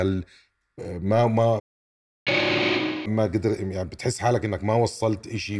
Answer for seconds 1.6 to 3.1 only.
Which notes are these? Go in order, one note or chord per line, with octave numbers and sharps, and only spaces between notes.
D#4 F4 F#4 C#5 D5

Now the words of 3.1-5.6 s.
ما قدر يعني بتحس حالك إنك ما وصلت إشي